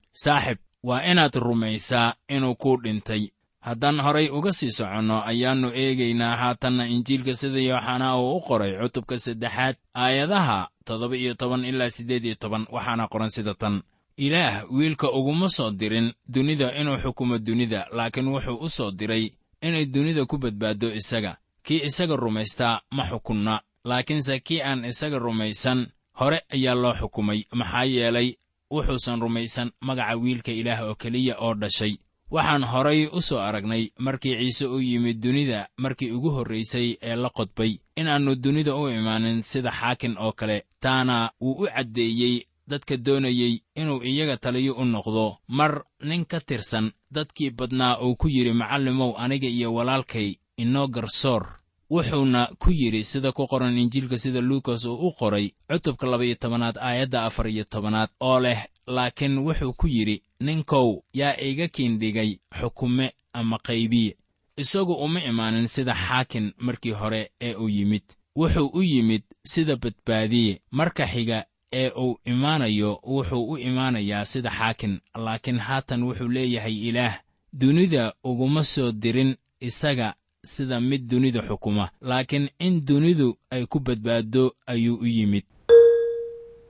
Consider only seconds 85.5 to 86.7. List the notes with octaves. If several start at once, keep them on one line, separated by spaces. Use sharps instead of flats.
A#4